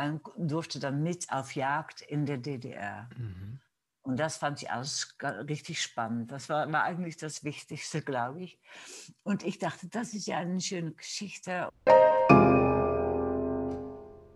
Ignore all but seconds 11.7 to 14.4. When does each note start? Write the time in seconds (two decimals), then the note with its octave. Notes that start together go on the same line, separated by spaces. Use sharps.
11.87 C5 D#5 A#5
12.29 E1 C3 F4 G#5 D6 D#7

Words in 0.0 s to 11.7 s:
durfte dann mit auf Jagd in der DDR. Mhm. Und das fand ich alles richtig spannend. Das war, war eigentlich das Wichtigste, glaube ich. Und ich dachte, das ist ja eine schöne Geschichte.